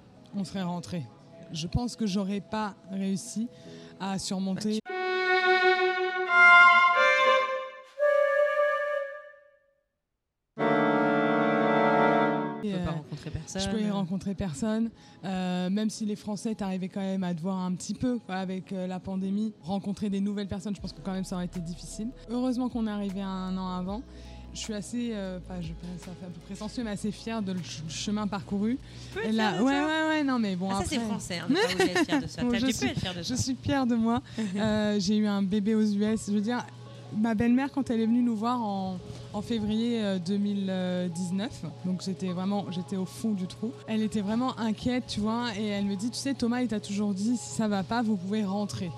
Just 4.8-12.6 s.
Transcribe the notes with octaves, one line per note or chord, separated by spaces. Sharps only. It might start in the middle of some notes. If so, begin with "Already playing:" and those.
F#4
F5 C6
C5 D5
C#5 D5
D3 D#3 F#3 A3 A#3 D4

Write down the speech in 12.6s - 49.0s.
tu peux pas euh, rencontrer personne. je peux y rencontrer personne, Euh, même si les Français t'arrivaient quand même à te voir un petit peu quoi, avec euh, la pandémie. Rencontrer des nouvelles personnes, je pense que quand même ça aurait été difficile. Heureusement qu'on est arrivé un an avant. Je suis assez, euh, enfin, je ça fait un peu prétentieux, mais assez fière de le ch- chemin parcouru. Tu peux être là, fière de ouais, ouais, ouais, non, mais bon Ah, ça après. c'est français, hein, de pas oser être fier de ça. Bon, je suis- fier de Je ça. suis fière de moi. Euh, j'ai eu un bébé aux US. Je veux dire, ma belle-mère, quand elle est venue nous voir en, en février euh, 2019, donc j'étais vraiment, j'étais au fond du trou. Elle était vraiment inquiète, tu vois, et elle me dit, tu sais, Thomas, il t'a toujours dit, si ça va pas, vous pouvez rentrer.